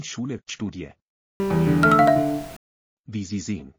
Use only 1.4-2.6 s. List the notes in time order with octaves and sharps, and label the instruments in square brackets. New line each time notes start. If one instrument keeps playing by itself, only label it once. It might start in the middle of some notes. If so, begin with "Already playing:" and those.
Already playing: [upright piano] G3
E2
D3
[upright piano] A3 [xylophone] F6
[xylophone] E6
[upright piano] D3 [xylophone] F5
[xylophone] E5
[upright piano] D3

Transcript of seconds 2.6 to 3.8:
Wie Sie sehen,